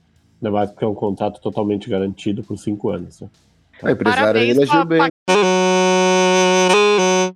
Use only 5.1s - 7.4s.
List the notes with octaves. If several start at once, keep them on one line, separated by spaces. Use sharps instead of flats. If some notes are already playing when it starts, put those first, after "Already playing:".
F#3
G#3
F#3
F#3
G#3
F#3